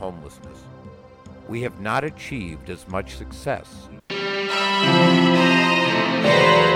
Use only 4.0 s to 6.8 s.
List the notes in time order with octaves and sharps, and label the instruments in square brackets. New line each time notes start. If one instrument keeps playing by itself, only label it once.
[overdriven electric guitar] G3
[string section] E5 B5
[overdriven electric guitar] C3 [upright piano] E3 F3
[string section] C5 D#5 A#5
[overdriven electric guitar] C3 A3
[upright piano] E1 D5 [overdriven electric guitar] F#3 [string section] B4 C5 A#5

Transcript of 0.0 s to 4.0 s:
homelessness, we have not achieved as much success